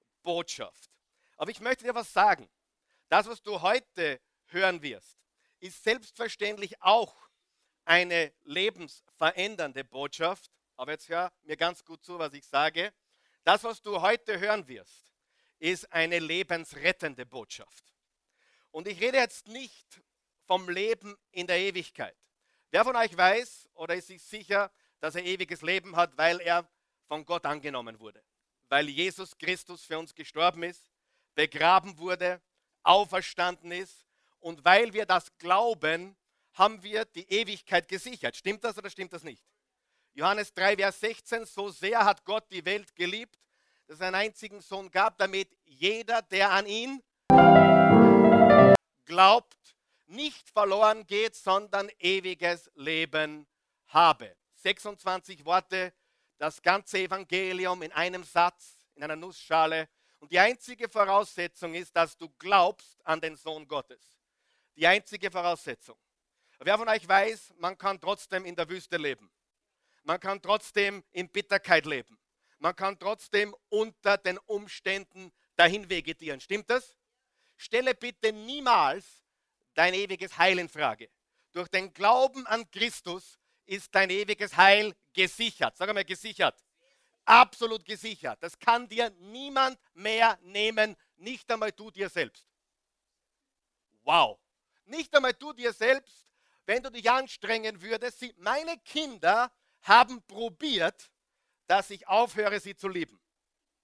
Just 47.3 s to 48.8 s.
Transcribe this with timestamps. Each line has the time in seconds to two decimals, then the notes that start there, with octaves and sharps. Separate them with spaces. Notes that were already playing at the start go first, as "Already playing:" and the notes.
Already playing: E3 G3 C4 G5
47.38 F5
47.56 E5
47.89 A2 G3 A#3
48.24 E5
48.32 F5
48.41 E5
48.50 D5
48.58 C3 G3 E5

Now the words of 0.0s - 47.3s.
Botschaft. Aber ich möchte dir was sagen. Das, was du heute hören wirst, ist selbstverständlich auch eine lebensverändernde Botschaft. Aber jetzt hör mir ganz gut zu, was ich sage. Das, was du heute hören wirst, ist eine lebensrettende Botschaft. Und ich rede jetzt nicht vom Leben in der Ewigkeit. Wer von euch weiß oder ist sich sicher, dass er ewiges Leben hat, weil er von Gott angenommen wurde? Weil Jesus Christus für uns gestorben ist, begraben wurde, auferstanden ist und weil wir das glauben, haben wir die Ewigkeit gesichert. Stimmt das oder stimmt das nicht? Johannes 3, Vers 16, so sehr hat Gott die Welt geliebt, dass es einen einzigen Sohn gab, damit jeder, der an ihn